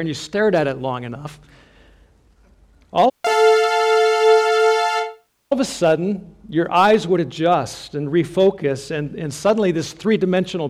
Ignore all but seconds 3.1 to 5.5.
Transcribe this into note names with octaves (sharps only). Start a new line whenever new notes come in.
A4 F5